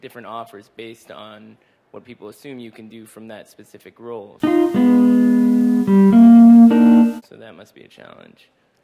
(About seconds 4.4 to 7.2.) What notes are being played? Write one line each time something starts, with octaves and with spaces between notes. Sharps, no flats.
D#4 F4
G#3 B3
G3
A#3
A#3 D4 D#4 A#4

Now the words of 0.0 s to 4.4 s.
different offers based on what people assume you can do from that specific role.